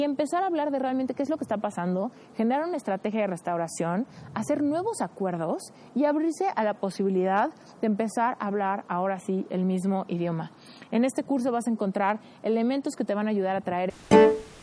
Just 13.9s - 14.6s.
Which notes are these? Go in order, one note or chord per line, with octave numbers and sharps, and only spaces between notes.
A3 D4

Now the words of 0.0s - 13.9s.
empezar a hablar de realmente qué es lo que está pasando, generar una estrategia de restauración, hacer nuevos acuerdos y abrirse a la posibilidad de empezar a hablar ahora sí el mismo idioma. En este curso vas a encontrar elementos que te van a ayudar a traer